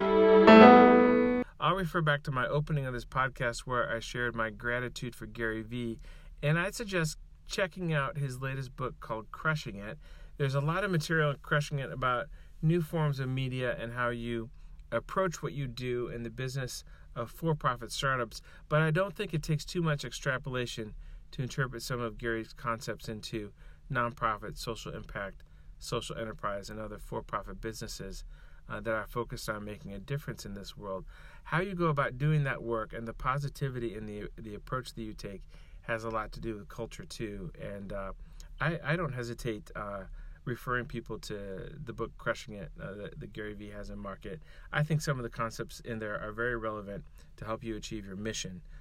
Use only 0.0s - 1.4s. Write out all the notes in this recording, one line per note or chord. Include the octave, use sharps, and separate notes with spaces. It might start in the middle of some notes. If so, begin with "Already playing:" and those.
Already playing: G3 E4 A4
A3
B3